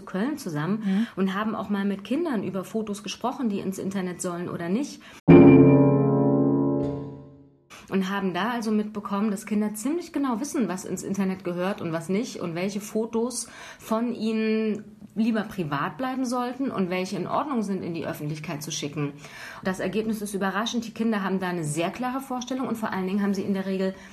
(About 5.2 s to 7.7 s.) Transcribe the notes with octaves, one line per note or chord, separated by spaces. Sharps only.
F1 C#3 F3 C4 A4 D7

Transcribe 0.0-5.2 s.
Köln zusammen mhm. und haben auch mal mit Kindern über Fotos gesprochen, die ins Internet sollen oder nicht